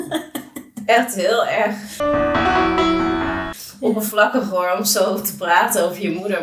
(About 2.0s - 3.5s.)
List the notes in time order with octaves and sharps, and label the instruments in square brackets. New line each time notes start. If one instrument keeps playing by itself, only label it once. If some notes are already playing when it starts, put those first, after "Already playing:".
Already playing: [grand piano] D4
E2
E2 E4
F#4
F#3 E4
F#3 E4
E2
F#2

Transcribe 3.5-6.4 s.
oppervlakkig hoor, om zo te praten over je moeder.